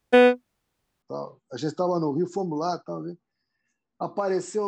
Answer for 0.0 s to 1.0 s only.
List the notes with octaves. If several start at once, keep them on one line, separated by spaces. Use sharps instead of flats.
B3